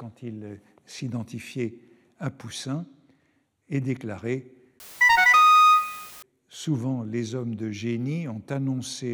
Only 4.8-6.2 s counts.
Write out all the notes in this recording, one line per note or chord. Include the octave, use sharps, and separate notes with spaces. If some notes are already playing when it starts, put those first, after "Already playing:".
B5
A#5
F#5
B5
D#6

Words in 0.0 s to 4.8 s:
quand il s'identifiait à Poussin et déclarait